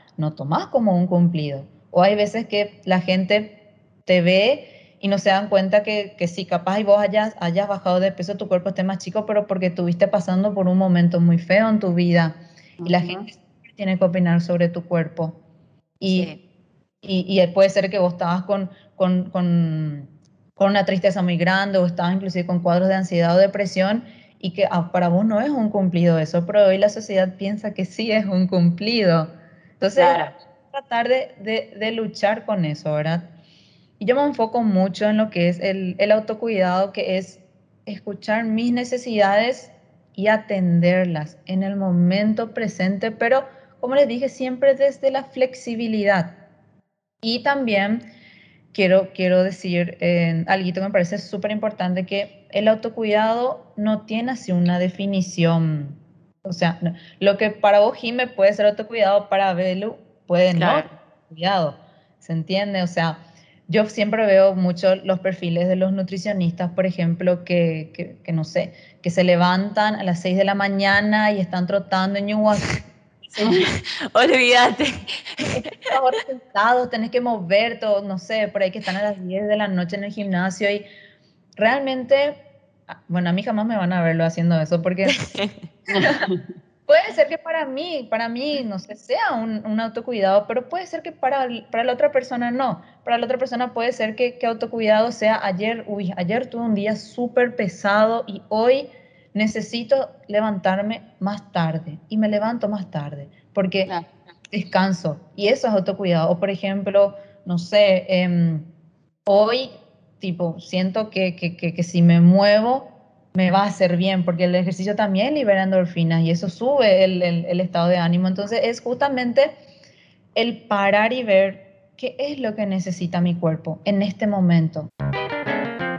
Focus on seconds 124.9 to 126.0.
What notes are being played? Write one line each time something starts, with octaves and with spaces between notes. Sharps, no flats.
C#2
G4 B4 D#5
D4 A#4
G#3 B3 C#4 D4 A4 E5
A#3
F3 C4